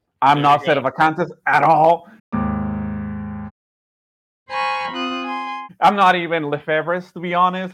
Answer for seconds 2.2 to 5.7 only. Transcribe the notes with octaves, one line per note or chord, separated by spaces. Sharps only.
D#2 G#2 D6
C5 G#5 A#5 B5 C#6 F6
C4 F4 D#6 F#6
G#5 C6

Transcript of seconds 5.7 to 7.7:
I'm not even lefebvreist to be honest.